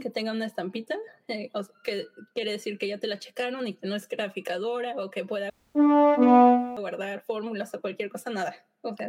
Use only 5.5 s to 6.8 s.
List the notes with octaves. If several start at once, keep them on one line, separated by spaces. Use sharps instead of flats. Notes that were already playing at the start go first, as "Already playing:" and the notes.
D4
B3